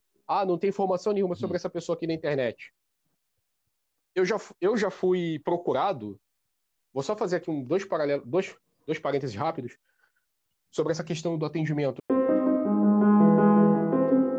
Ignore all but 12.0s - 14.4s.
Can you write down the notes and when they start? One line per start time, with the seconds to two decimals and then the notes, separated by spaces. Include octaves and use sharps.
12.10 C4
12.29 D#4
12.46 D#4
12.65 G#3
12.83 G#3
13.01 G#3
13.20 E3
13.38 G#3
13.56 E3
13.75 E3
13.92 C4
14.11 C4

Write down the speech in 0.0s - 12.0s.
Ah, não tem informação nenhuma sobre hum. essa pessoa aqui na internet. Eu já, eu já fui procurado, vou só fazer aqui um, dois, paralelos, dois, dois parênteses rápidos, sobre essa questão do atendimento.